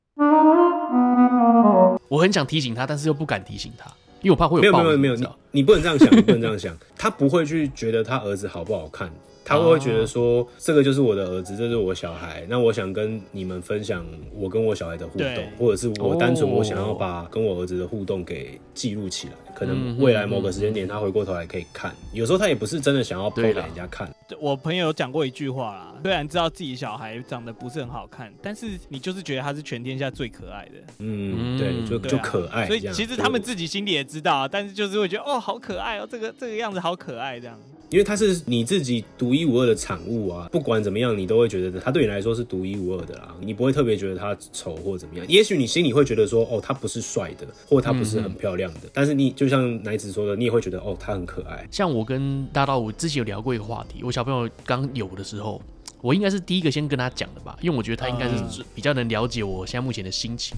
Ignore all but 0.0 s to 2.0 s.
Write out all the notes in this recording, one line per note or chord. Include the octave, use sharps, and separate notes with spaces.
D4
D#4
D#4
F4
B3
B3
B3
A#3
A#3
G#3
F#3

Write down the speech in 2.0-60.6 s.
我很想提醒他，但是又不敢提醒他，因为我怕会有。没有没有没有，你你不能这样想，你不能这样想。他不会去觉得他儿子好不好看，他会觉得说，这个就是我的儿子，这是我小孩。那我想跟你们分享我跟我小孩的互动，或者是我单纯我想要把跟我儿子的互动给记录起来。可能未来某个时间点，他回过头来可以看。有时候他也不是真的想要拍给人家看。我朋友有讲过一句话啦，虽然知道自己小孩长得不是很好看，但是你就是觉得他是全天下最可爱的。嗯，对，就就可爱。所以其实他们自己心里也知道，但是就是会觉得哦，好可爱哦，这个这个样子好可爱这样。因为它是你自己独一无二的产物啊，不管怎么样，你都会觉得他对你来说是独一无二的啦。你不会特别觉得他丑或怎么样。也许你心里会觉得说，哦，他不是帅的，或他不是很漂亮的。嗯、但是你就像奶子说的，你也会觉得，哦，他很可爱。像我跟大道，我之前有聊过一个话题，我小朋友刚有的时候，我应该是第一个先跟他讲的吧，因为我觉得他应该是比较能了解我现在目前的心情。